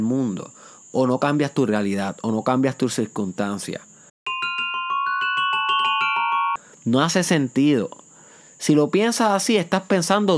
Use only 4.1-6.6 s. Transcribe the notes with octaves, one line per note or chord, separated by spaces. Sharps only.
C6 D#7 F7
F6 D#7 F7
F6 D#7 F7
C6
C#6
F#6
F#6 E7 F#7
C#6 E7 F#7
A5 E7 F#7
C#6 F7 G7
F#7
A5 D#7 F7
F6 D7 E7
A#5
C#6